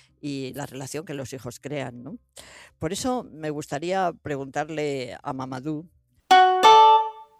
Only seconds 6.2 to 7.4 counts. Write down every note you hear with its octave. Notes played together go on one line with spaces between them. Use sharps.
F#4
A4 D5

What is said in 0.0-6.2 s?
y la relación que los hijos crean, ¿no? Por eso me gustaría preguntarle a Mamadou,